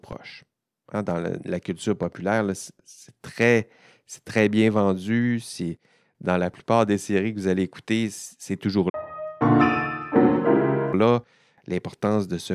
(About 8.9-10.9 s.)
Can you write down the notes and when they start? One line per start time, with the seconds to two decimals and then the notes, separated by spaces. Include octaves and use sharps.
8.94 D#5
9.41 A#2 D3 D#4 F4 C6 C#6
9.59 D#6 E6 A6 D7 D#7 F7
10.12 F#3 A#3 C4 D4
10.45 C#3 G#3 E4 F4 G4 A#4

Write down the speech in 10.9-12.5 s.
là l'importance de ce